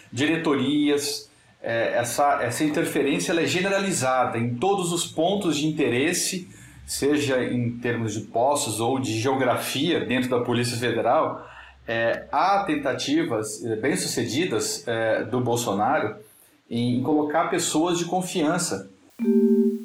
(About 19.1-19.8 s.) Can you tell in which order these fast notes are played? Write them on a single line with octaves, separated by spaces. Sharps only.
A#3 A3 G4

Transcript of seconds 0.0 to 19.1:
diretorias. É, essa essa interferência é generalizada em todos os pontos de interesse, seja em termos de postos ou de geografia dentro da Polícia Federal é, há tentativas é, bem-sucedidas é, do Bolsonaro em, colocar pessoas de confiança